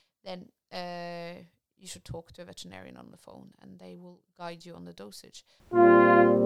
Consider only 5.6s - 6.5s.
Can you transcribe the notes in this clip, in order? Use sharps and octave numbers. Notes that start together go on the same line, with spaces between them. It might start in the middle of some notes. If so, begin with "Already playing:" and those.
A#2 G3 C4 F4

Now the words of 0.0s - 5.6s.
then uh, you should talk to a veterinarian on the phone, and they will guide you on the dosage